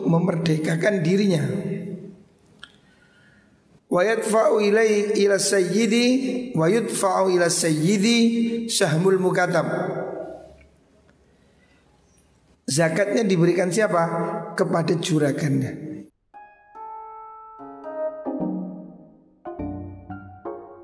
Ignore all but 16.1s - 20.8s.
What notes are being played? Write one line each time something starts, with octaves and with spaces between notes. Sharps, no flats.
G#5
A4
C#3
D#4
C4 C#4 D#4 F4 G#4 D5
E3 F#3 A3 A#3 C4 D#4
F4 G4 D#5 F#5
B1 F#2 A3 D4 A#6 D7
G2 F#5 G5 F6
F4 G#4 A#4 C#5 G5 C#6